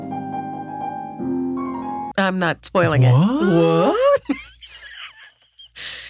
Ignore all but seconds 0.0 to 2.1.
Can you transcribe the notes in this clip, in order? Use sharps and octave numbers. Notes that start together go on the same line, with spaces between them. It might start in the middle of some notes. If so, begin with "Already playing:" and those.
Already playing: G#2 D#3 G3 C4 F5
G5
G5
G5
G#5
G5
F2 C3 F3 C4
C#6
C6
A#5
G#5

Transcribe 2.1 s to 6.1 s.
I'm not spoiling it. What?